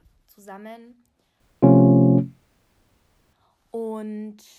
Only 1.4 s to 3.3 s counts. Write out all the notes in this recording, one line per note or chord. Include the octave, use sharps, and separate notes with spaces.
C3 F3 A3 C#4 F4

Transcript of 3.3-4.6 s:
und